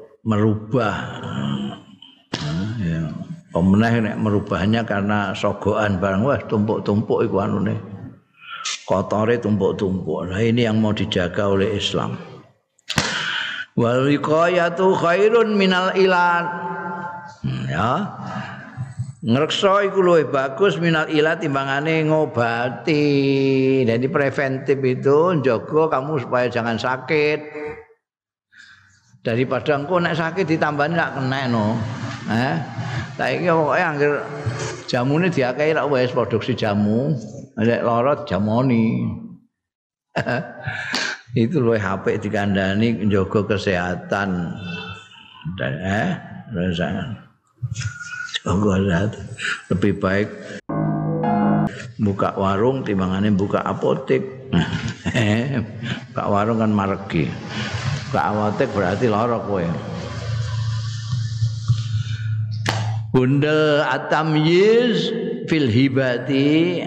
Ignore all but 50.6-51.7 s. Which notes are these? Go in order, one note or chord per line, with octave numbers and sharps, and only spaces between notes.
G#1
G#1
E3
G#2 F5 G#5
G#1